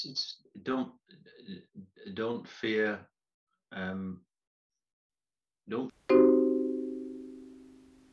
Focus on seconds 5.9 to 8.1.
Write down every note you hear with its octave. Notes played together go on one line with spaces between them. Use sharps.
C4 D#4 F#4 G4 C5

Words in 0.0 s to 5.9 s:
it's don't don't fear um, don't